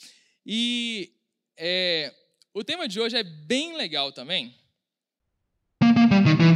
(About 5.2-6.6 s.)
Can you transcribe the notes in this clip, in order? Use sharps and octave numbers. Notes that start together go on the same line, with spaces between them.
A#3
A#3
G3
D#3
E3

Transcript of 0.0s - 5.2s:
E é, o tema de hoje é bem legal também.